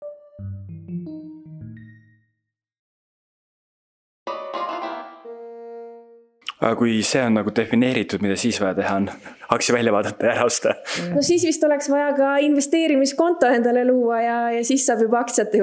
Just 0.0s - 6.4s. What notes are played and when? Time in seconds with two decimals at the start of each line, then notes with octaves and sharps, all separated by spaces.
0.02 D5
0.39 G2
0.69 E3
0.88 F3
1.06 D#4
1.46 D#3
1.61 A2
1.77 A#6
4.27 F#3 D5 D#5 B5
4.54 G#3 F4 D5 D#5
4.69 E3 D#4 F4
4.82 A#3 B3 E4 G5
5.25 A#3